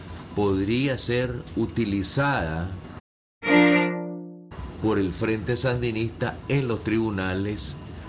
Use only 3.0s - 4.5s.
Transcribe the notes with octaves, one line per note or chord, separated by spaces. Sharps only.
F3 D4 A#4